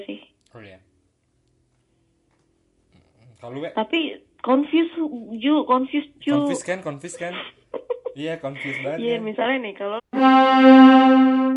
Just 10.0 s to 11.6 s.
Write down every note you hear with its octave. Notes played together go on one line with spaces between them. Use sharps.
C4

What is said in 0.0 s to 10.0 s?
sih. Oh ya. Kalau Tapi confused ju, confused ju. confused kan, confused kan? Iya, confused banget. Iya, kan? misalnya nih kalau